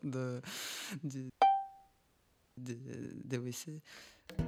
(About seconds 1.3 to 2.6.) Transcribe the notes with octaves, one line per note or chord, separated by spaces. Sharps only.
G5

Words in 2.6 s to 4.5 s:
de des WC.